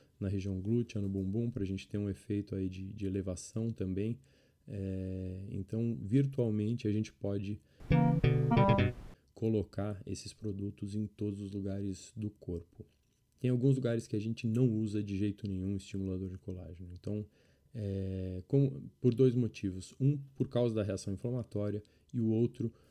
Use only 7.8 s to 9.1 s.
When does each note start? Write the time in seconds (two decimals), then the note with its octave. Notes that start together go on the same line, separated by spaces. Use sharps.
7.90 C#3 E3 A#3
8.24 B2 D3
8.50 A#3
8.56 B2 D3 G3
8.68 A#2 C#3
8.78 G2 B2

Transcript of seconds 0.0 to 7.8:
na região glútea, no bumbum, para a gente ter um efeito aí de, de elevação também. É, então, virtualmente, a gente pode